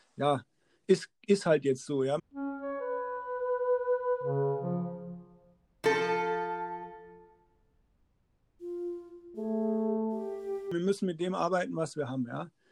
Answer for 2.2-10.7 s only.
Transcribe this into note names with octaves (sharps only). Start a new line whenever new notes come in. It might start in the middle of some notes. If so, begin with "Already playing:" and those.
C#4
C#5
B4
C#3
F3
F3 A4
F4
A3 G#4
G4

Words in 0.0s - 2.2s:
Ja, ist, ist halt jetzt so, ja.